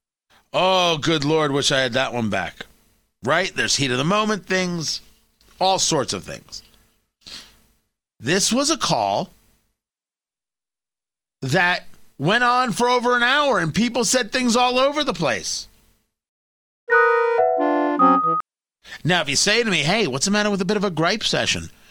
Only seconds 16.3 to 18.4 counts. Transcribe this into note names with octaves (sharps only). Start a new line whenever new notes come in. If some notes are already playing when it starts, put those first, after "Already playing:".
A#4 B4 D#6 F#6 A#6
B4 E5 F#5
D4 F4
F#3 C4 C#4 D#6
E3 D#6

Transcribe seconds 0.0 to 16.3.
oh good lord, wish I had that one back. Right? There's heat of the moment things, all sorts of things. This was a call that went on for over an hour and people said things all over the place.